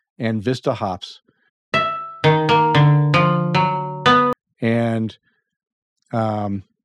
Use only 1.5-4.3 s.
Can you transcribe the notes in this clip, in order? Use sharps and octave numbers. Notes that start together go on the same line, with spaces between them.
E5
D#3
A#3
D3
F3
F#3
B3